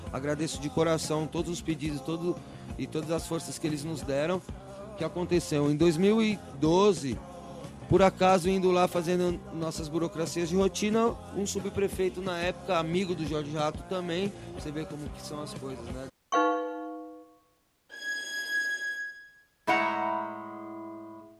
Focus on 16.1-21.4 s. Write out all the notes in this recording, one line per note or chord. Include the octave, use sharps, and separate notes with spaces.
D#4 B4 F5 C#6
G#6
A2 G#3 E4 D#5 F#5 A#5